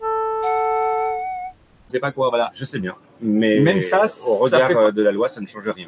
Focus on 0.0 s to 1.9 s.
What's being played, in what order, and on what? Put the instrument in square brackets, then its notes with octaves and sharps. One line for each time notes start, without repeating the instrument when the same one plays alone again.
[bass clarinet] A4
[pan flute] F#5